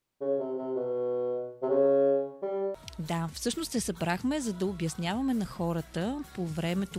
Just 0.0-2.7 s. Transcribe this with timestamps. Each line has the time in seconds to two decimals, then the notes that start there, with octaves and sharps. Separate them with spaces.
0.21 C#3
0.39 C3
0.57 C3
0.76 B2
1.62 C3
1.70 C#3
2.43 G3